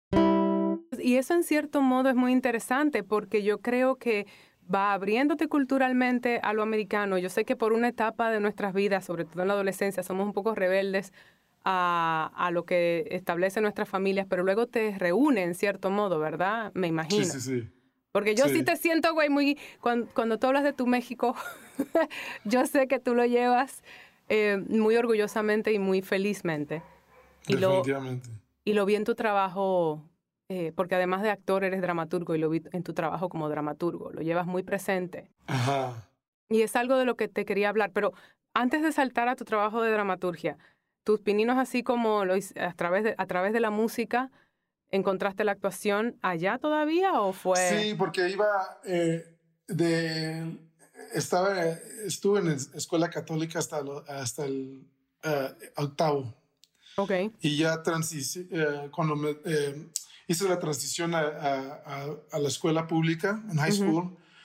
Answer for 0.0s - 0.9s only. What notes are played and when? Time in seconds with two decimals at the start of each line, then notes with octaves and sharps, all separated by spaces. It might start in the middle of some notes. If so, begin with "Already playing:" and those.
0.13 G3 E4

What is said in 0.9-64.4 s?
y eso en cierto modo es muy interesante porque yo creo que va abriéndote culturalmente a lo americano. Yo sé que por una etapa de nuestras vidas, sobre todo en la adolescencia, somos un poco rebeldes a, lo que establece nuestras familias, pero luego te reúne en cierto modo, ¿verdad? Me imagino. Sí, sí, sí. Porque yo sí, te siento, güey, muy... Cuando, cuando, tú hablas de tu México, yo sé que tú lo llevas eh, muy orgullosamente y muy felizmente. Y Definitivamente. Lo, y lo vi en tu trabajo, eh, porque además de actor eres dramaturgo y lo vi en tu trabajo como dramaturgo. Lo llevas muy presente. Ajá. Y es algo de lo que te quería hablar. Pero antes de saltar a tu trabajo de dramaturgia, tus pininos, así como lo, a, través de, a través de la música, ¿encontraste la actuación allá todavía o fue...? Sí, porque iba eh, de... Estaba, estuve en escuela católica hasta, hasta el uh, octavo. Ok. Y ya uh, cuando me, eh, hice la transición a, a, a, la escuela pública, en high school,